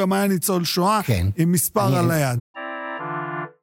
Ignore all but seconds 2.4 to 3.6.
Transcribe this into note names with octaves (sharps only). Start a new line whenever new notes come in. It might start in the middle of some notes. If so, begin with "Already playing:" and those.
C4 E4 D5 A#5
D3 E3 D4 F4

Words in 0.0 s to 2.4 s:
גם היה ניצול שואה, כן. עם מספר אני- על היד.